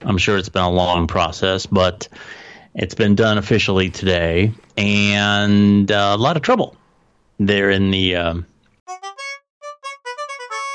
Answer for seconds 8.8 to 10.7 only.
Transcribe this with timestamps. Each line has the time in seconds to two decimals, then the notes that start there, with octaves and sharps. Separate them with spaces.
8.88 F#4
9.03 G4
9.18 C#5
9.62 D5
9.84 C#5
10.06 B4
10.18 D5
10.29 C#5
10.39 B4
10.51 A4 C#5